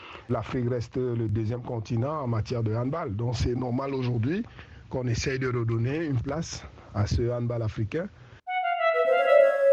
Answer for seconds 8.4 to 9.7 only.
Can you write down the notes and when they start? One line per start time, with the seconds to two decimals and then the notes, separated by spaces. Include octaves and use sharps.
8.47 F#5
8.62 F5
8.78 E5
8.94 B4 E5
9.06 C5
9.10 F5
9.18 C#5
9.26 D5 E5
9.41 C#5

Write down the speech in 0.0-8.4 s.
L'Afrique reste le deuxième continent en matière de handball. Donc c'est normal aujourd'hui qu'on essaye de redonner une place à ce handball africain